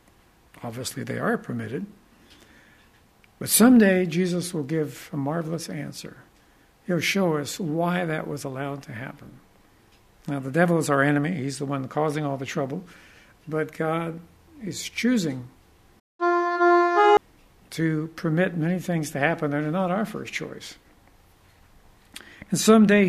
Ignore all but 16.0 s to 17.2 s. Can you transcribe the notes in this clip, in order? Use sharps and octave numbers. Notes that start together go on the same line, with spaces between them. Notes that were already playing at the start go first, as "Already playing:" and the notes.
F4
F4
G#4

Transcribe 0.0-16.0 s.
obviously, they are permitted. But someday Jesus will give a marvelous answer. He'll show us why that was allowed to happen. Now, the devil is our enemy, he's the one causing all the trouble, but God is choosing